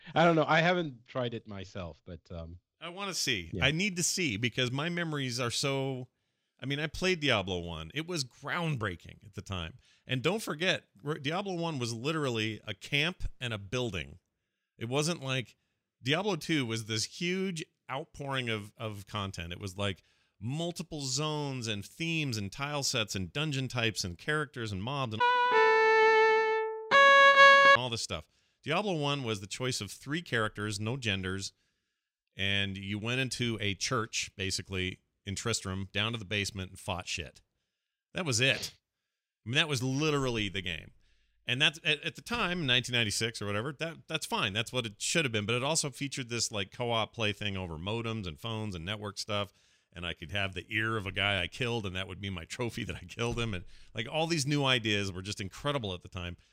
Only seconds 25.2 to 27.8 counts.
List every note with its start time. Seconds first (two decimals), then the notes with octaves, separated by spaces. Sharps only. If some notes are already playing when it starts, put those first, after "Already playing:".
Already playing: B4
25.53 A4
26.91 C#5
27.37 C#5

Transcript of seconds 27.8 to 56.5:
all this stuff. Diablo 1 was the choice of three characters, no genders, and you went into a church, basically, in Tristram, down to the basement and fought shit. That was it. I mean, that was literally the game. And that's at, at the time, 1996 or whatever, that that's fine. That's what it should have been. But it also featured this like co-op play thing over modems and phones and network stuff. And I could have the ear of a guy I killed, and that would be my trophy that I killed him. And like all these new ideas were just incredible at the time.